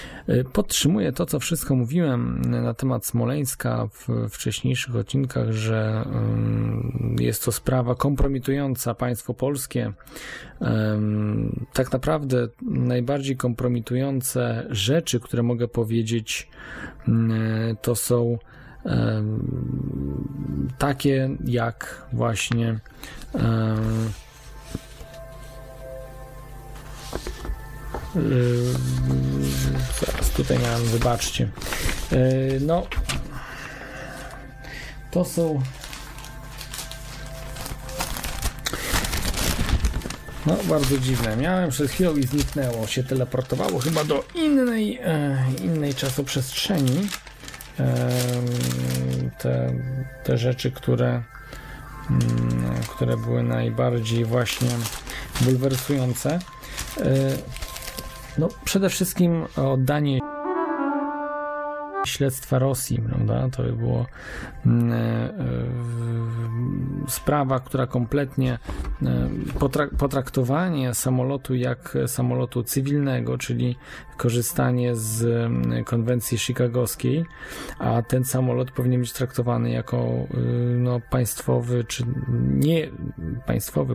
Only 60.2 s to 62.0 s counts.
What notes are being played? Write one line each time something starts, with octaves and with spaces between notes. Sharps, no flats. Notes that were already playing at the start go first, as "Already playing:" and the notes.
Already playing: D4
F#4
E4
D4
C#4
D4
D4
G4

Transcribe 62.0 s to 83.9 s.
śledztwa Rosji, prawda? To było mm, e, sprawa, która kompletnie e, potrak- potraktowanie samolotu jak samolotu cywilnego, czyli korzystanie z mm, konwencji chicagowskiej, a ten samolot powinien być traktowany jako y, no, państwowy, czy nie państwowy,